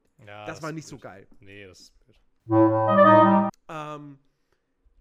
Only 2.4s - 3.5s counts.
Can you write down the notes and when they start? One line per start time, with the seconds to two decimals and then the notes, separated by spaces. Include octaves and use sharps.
2.49 A2
2.68 A2
2.87 G3 D#5
2.96 D5
3.05 A2 D#4 D#5
3.23 G3